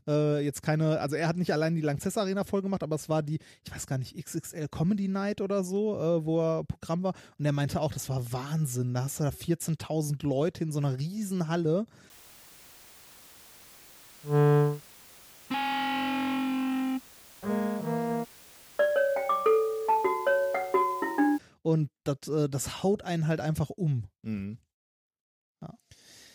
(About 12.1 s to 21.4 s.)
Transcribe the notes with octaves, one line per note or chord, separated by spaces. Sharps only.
D3
C4 G#5
G#3 A#3
E3 A#3
D5
C#5
G5
D6
A4
A5
F#4
C#5
F#5
F#4
E4
D4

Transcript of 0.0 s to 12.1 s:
äh, jetzt keine, also er hat nicht allein die Lanxess Arena voll gemacht, aber es war die, ich weiß gar nicht, XXL Comedy Night oder so, äh, wo er Programm war. Und er meinte auch, das war Wahnsinn. Da hast du da 14.000 Leute in so einer riesen Halle